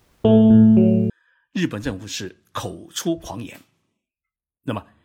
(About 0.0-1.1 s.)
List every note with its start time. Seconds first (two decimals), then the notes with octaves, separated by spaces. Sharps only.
0.24 A2 A3
0.50 A2
0.77 F#3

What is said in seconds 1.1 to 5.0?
日本政府是口出狂言。那么